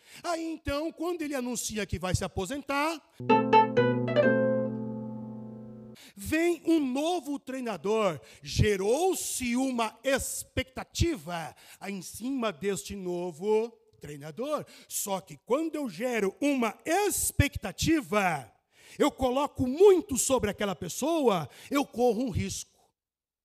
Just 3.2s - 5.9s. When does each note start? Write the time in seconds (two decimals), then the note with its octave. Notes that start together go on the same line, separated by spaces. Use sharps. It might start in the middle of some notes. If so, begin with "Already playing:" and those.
Already playing: B2
3.29 A3 C4 A4
3.53 A4
3.77 B2 B4
4.08 E5
4.16 D5
4.23 A3 C4 C5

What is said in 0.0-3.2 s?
Aí então, quando ele anuncia que vai se aposentar,